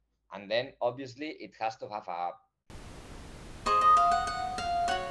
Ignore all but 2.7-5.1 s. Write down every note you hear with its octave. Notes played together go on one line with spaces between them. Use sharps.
G#4 C5 D#5 C#6
D#5
F5
F#5
F#5
F5
F#4 C#5 F#5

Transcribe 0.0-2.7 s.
And then obviously it has to have a